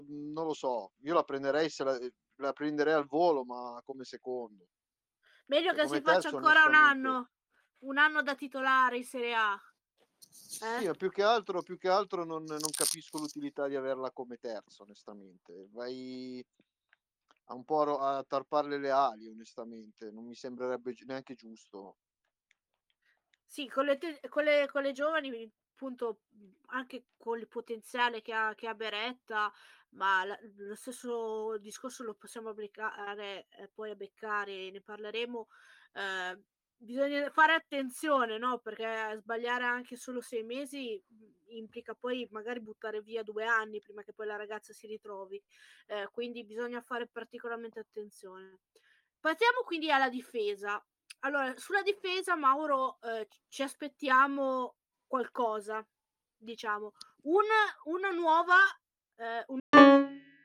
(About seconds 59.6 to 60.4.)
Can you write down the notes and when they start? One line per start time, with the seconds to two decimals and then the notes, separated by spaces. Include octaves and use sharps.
59.73 D4
59.77 C#4